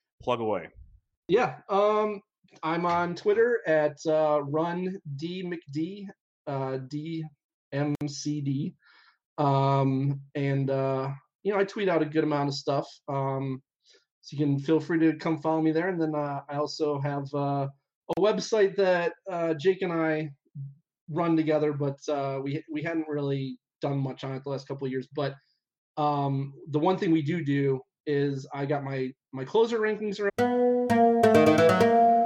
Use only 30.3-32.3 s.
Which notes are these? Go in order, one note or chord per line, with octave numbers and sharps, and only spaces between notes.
B3
A#3
A3
D#3
D#3
E3
F#3
A#3